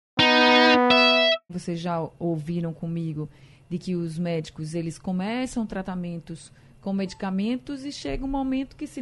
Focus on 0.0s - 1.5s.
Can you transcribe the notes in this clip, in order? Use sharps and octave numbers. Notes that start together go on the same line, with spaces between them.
B3 D#4
E5